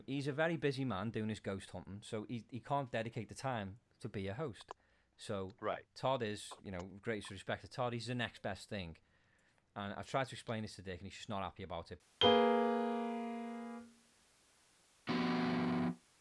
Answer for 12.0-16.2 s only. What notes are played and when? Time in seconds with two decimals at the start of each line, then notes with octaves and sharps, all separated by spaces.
12.21 A#3 G#4 B4 G7
15.09 F3 B3 F#4 G4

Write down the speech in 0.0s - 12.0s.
He's a very busy man doing his ghost hunting, so he, he can't dedicate the time to be a host. So. Right. Todd is, you know, greatest respect to Todd. He's the next best thing. And I've tried to explain this to Dick, and he's just not happy about it.